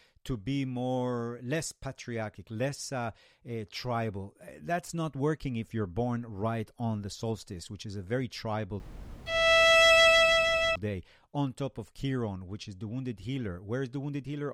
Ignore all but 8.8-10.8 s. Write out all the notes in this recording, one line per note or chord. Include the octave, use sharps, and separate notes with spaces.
E5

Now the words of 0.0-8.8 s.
to be more less patriarchic, less uh, uh, tribal. That's not working if you're born right on the solstice, which is a very tribal